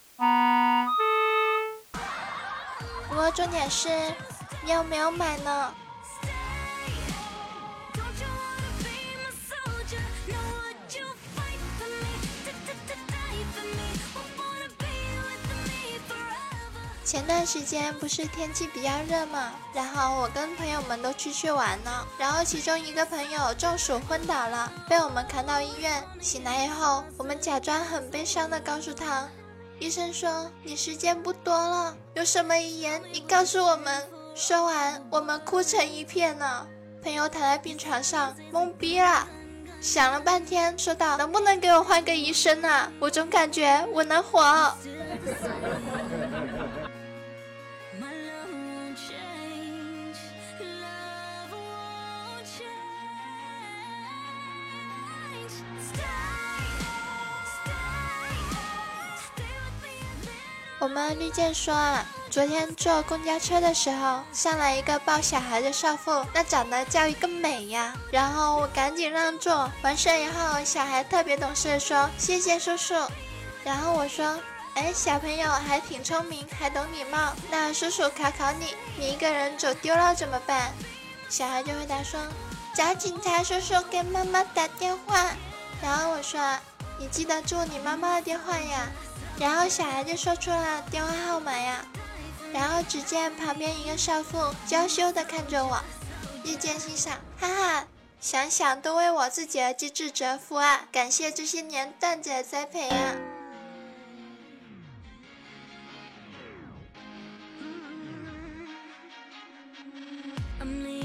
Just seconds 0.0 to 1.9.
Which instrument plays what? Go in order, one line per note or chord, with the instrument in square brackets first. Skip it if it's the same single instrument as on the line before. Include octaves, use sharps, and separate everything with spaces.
[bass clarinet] B3 [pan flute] A#5
[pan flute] D#6
[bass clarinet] A4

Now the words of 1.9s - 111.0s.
不过重点是，你有没有买呢？前段时间不是天气比较热嘛，然后我跟朋友们都出去玩了，然后其中一个朋友中暑昏倒了，被我们扛到医院。醒来以后，我们假装很悲伤的告诉他，医生说你时间不多了，有什么遗言你告诉我们。说完，我们哭成一片呢。朋友躺在病床上懵逼了，想了半天，说道：能不能给我换个医生啊？我总感觉我能活。我们绿箭说啊，昨天坐公交车的时候，上来一个抱小孩的少妇，那长得叫一个美呀。然后我赶紧让座，完事以后，小孩特别懂事的说谢谢叔叔。然后我说，哎，小朋友还挺聪明，还懂礼貌。那叔叔考考你，你一个人走丢了怎么办？小孩就回答说，找警察叔叔给妈妈打电话。然后我说，你记得住你妈妈的电话呀。然后小孩就说出了电话号码呀，然后只见旁边一个少妇娇羞的看着我，日渐欣赏，哈哈，想想都为我自己而机智折服啊！感谢这些年段子的栽培啊！